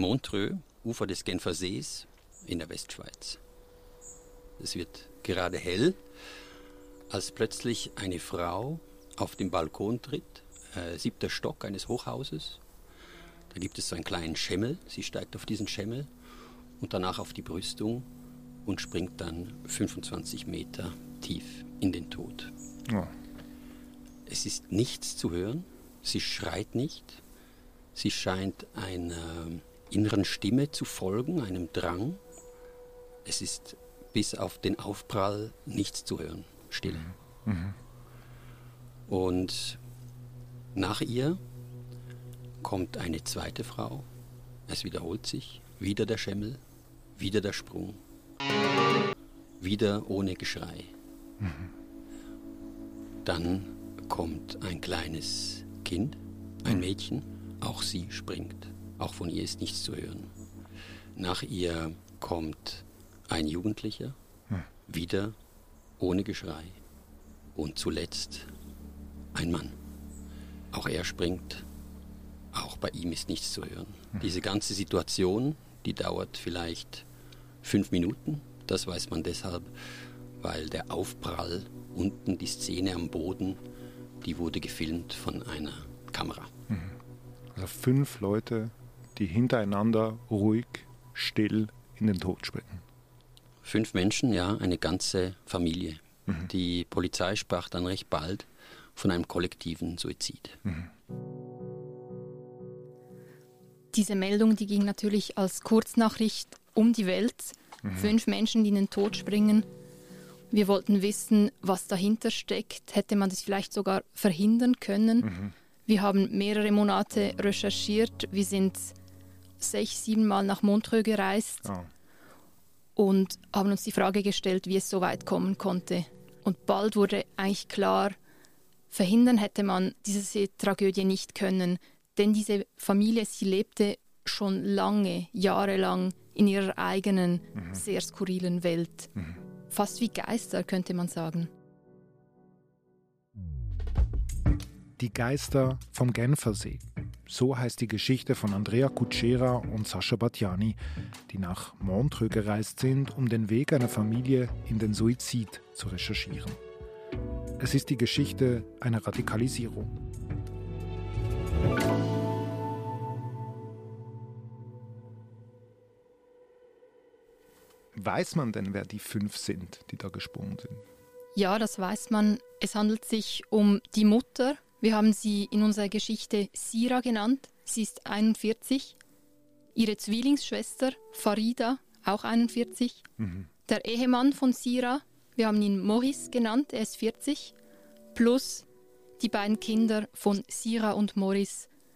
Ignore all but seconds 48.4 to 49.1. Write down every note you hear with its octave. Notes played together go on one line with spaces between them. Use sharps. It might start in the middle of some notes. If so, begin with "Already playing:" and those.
Already playing: C#3
G#3
G3
A#3
G#3